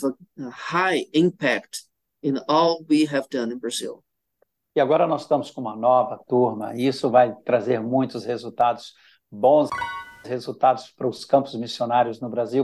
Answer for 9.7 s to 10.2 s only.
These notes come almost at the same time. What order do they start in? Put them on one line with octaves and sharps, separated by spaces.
C#6 B6 F#6 A#5